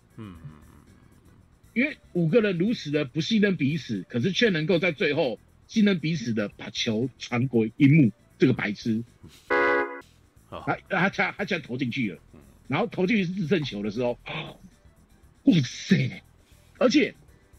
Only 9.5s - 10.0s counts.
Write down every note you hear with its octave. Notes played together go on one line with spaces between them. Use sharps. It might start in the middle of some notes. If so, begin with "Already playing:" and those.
Already playing: C#4 F4 G#4 B4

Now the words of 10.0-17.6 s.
他他他他竟然投进去了，然后投进去是制胜球的时候，哇塞！而且，